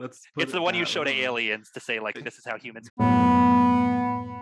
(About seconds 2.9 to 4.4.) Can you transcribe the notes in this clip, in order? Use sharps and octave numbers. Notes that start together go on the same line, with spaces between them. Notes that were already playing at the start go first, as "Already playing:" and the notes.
F#2 A2 B3